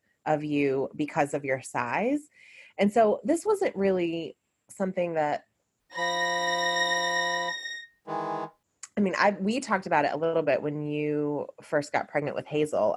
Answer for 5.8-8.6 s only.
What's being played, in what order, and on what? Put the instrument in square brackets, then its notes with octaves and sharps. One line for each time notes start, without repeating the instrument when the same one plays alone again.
[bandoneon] F3 B5 [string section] A#6
[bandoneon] D#3 E3 G#3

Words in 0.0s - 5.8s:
of you because of your size and so this wasn't really something that